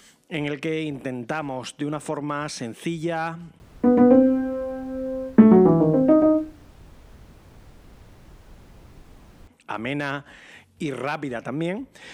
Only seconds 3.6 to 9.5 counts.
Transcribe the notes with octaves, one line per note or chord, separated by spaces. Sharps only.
B3
B3
C4
A3
F#3
E3
D#3
C4
D#4
D#4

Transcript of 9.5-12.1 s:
amena y rápida también,